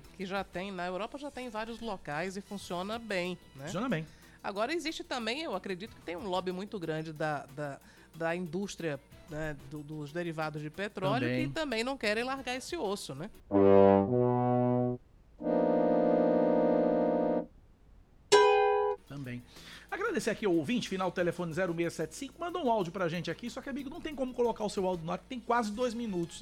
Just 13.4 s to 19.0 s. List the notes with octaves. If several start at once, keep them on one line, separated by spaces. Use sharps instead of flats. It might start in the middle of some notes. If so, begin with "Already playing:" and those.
G2
B2
F3 A#3 B3 D4 D#4
G#4 B4 G5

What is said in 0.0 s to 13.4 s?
é. Que já tem, na Europa já tem em vários locais e funciona bem, né? Funciona bem. Agora existe também, eu acredito que tem um lobby muito grande da, da, da indústria né, do- dos derivados de petróleo Também. que também não querem largar esse osso, né?